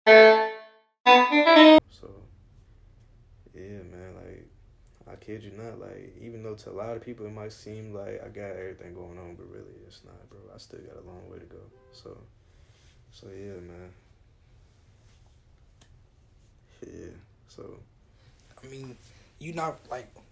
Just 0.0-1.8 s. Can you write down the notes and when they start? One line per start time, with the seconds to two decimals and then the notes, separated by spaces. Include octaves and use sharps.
0.07 A3
1.06 B3
1.31 D4
1.46 E4
1.55 D#4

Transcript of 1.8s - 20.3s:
So yeah, man, like. I kid you not, like even though to a lot of people it might seem like I got everything going on, but really it's not, bro. I still got a long way to go. So, so yeah, man. Yeah. So. I mean, you not like